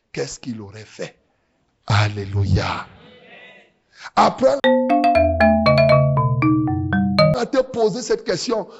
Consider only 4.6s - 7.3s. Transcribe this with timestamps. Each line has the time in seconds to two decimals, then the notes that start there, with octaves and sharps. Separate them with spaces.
4.64 B3 C5
4.90 D4 F5
5.04 F5
5.15 E2 E5
5.40 A3 E5
5.66 C#3 D#5
5.78 E5
5.89 C#3 D#5
6.17 B2
6.42 D#4
6.68 F#2
6.93 G3
7.19 D#3 D#5